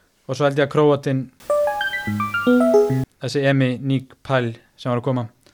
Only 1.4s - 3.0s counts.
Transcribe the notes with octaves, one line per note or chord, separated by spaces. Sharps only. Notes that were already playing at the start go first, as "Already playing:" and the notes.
D5
G#5
G6
B6
G#2
D6
F6
B3
E5
G#4
C3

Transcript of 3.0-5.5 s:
þessi Emi Ník Pæl sem var að koma